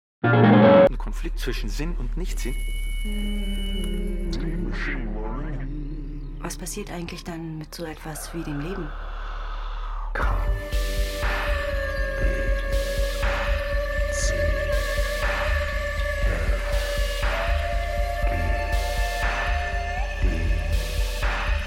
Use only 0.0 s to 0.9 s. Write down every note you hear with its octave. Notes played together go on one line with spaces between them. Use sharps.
A#2 F4
G#4
G#3 A#4
C5
F#2 C#5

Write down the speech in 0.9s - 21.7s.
einen Konflikt zwischen Sinn und Nichtsinn. Was passiert eigentlich dann mit so etwas wie dem Leben?